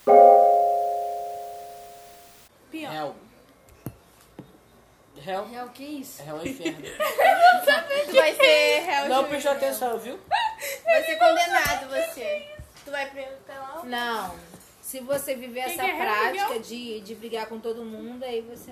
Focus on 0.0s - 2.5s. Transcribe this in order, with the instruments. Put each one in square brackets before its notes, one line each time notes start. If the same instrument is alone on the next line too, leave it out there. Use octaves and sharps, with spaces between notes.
[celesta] G#4 C5 C#5 D#5 F5 G5